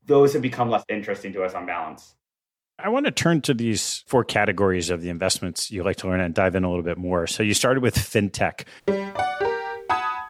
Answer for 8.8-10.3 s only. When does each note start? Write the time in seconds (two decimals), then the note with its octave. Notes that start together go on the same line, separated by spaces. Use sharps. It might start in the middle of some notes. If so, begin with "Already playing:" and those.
8.88 G3
9.15 D5 F#5
9.41 G4 A#4
9.89 F#5 A5 B5 D#6 G#6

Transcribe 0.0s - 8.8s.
Those have become less interesting to us on balance. I want to turn to these four categories of the investments you like to learn and dive in a little bit more. So you started with fintech.